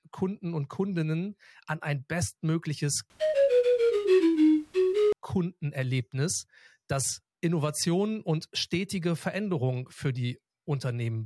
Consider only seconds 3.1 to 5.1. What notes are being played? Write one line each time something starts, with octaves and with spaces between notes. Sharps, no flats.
D#5
C#5
B4
B4
A#4
G#4
F#4
E4
D#4
F#4
G#4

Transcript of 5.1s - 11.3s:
Kundenerlebnis, das Innovation und stetige Veränderung für die Unternehmen